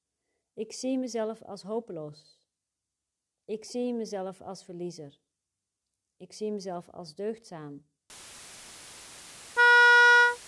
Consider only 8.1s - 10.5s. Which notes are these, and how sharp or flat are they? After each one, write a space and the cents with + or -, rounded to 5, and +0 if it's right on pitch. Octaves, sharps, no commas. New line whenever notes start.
B4 -40